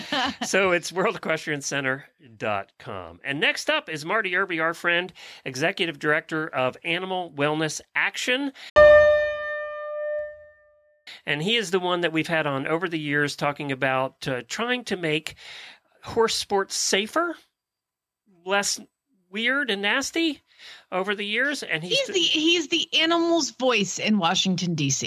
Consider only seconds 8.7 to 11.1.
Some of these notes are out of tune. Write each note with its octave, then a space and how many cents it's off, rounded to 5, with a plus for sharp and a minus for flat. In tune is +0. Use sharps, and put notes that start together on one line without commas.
D5 +30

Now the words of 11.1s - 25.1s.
And he is the one that we've had on over the years talking about uh, trying to make horse sports safer, less weird and nasty over the years, and he's, he's the he's the animal's voice in Washington D.C.